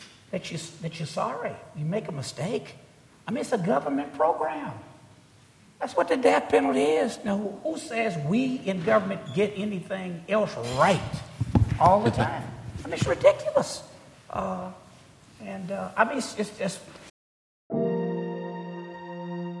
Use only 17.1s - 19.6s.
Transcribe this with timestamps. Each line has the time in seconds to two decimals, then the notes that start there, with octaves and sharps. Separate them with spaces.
17.70 F3 G3 A#3 E5 A#5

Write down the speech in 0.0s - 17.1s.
that, you, that you're sorry? You make a mistake. I mean, it's a government program. That's what the death penalty is. Now, who says we in government get anything else right all the time? I mean, it's ridiculous. Uh, and uh, I mean, it's, it's just,